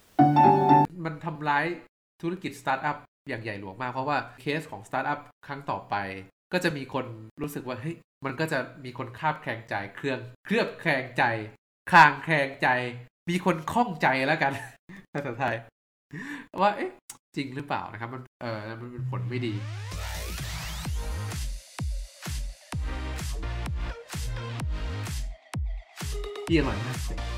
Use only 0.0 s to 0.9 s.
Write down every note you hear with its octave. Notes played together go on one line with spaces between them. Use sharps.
D3 F#5
A5
G3 G#5
D3 A5